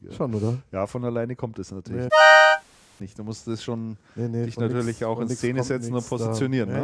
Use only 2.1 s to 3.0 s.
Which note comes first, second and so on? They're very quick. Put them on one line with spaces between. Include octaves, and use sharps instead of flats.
D#5 A#5 F#6 G5